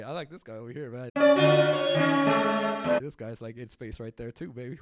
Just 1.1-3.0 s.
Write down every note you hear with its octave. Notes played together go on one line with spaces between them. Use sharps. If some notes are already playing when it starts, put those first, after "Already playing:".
C#4 D5
D3 F4 F#4
C#5
D#3 C#4
G#3 A3
E2 A#2